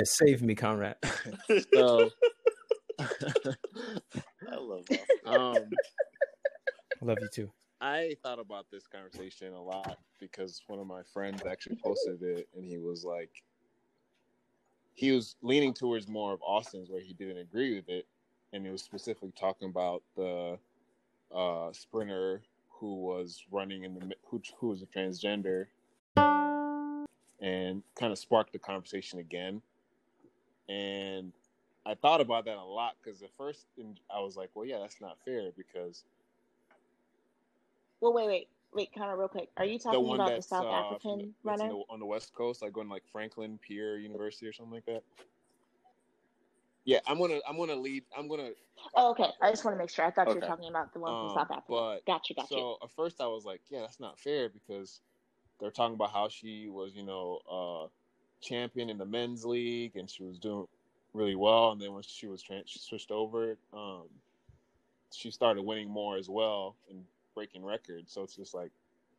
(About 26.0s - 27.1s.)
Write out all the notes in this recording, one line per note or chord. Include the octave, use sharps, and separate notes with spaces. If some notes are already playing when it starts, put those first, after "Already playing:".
D4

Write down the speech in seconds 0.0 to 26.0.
Save me, Conrad. so. I love that. Um, I love you too. I thought about this conversation a lot because one of my friends actually posted it and he was like he was leaning towards more of Austin's where he didn't agree with it and he was specifically talking about the uh, sprinter who was running in the who, who was a transgender